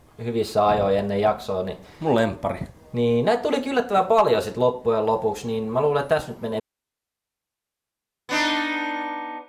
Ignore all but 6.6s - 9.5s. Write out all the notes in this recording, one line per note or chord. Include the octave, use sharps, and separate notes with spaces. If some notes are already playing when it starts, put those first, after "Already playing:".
B3 D4 D#4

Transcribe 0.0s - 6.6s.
hyvissä ajoin ennen jaksoa, niin Mun lempari. Niin, näitä tuli yllättävän paljon sit loppujen lopuksi, niin mä luulen, että tässä nyt menee